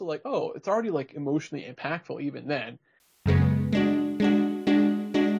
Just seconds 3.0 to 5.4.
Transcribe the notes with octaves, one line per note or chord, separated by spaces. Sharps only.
F#2 C#3 G#3 B3
G#3 D4 F#4
G#3 D4 F#4
G#3 D4 F#4
G#3 D4 F#4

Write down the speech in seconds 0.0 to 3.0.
like, oh, it's already, like, emotionally impactful even then.